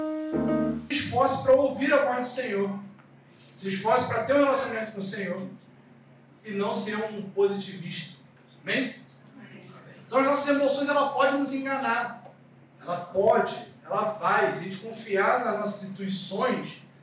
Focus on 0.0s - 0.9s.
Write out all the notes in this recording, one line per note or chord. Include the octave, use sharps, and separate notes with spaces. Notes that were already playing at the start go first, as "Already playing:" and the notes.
Already playing: D#4
D#2 D#3 A3 C4 D#4
D#4